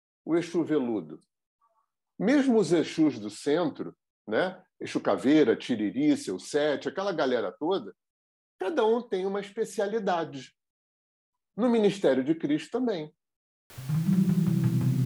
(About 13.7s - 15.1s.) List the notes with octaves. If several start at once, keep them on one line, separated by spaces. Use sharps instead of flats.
C3
D#3
E3
G3
F#3
E3
C3
B2
C3